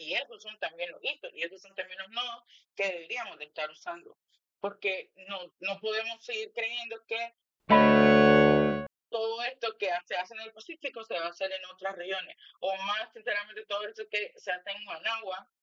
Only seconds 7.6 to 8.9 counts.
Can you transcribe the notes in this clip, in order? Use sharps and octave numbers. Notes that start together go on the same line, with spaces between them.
D2 A3 C#5 D#5 F5 F#5 B5